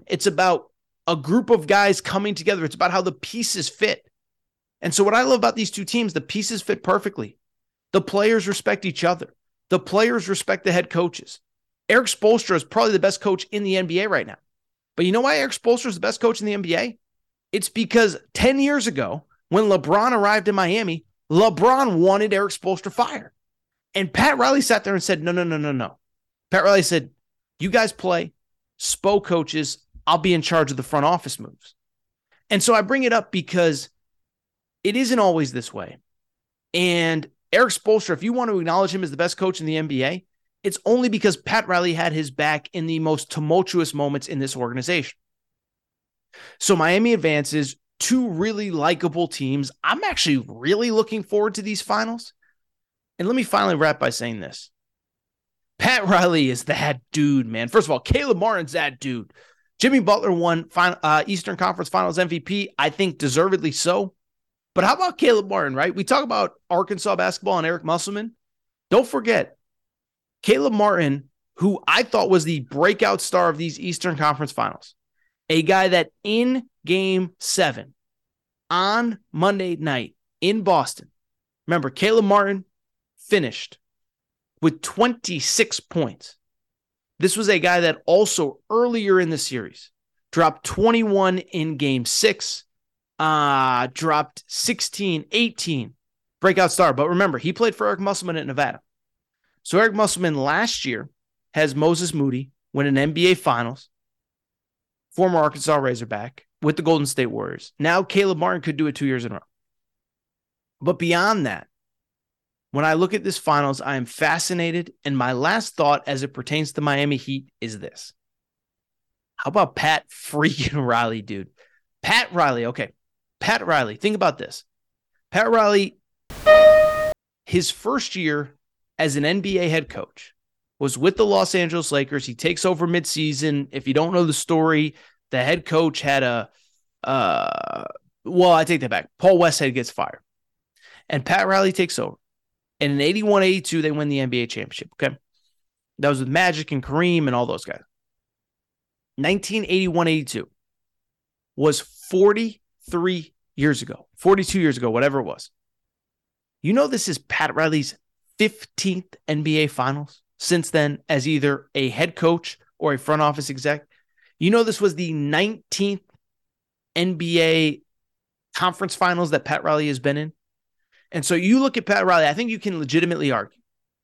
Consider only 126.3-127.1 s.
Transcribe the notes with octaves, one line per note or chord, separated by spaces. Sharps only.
D#5